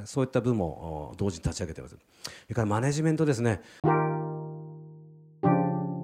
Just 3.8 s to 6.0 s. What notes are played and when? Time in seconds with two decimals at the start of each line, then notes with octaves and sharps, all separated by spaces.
3.84 D#3 F4 G4 A#4
5.43 C#3 F3 D4 G4